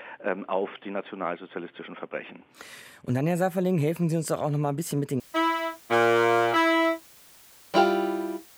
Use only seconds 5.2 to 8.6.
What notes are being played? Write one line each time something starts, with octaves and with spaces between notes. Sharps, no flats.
E4
A#2
E4
G3 E4 F4 G4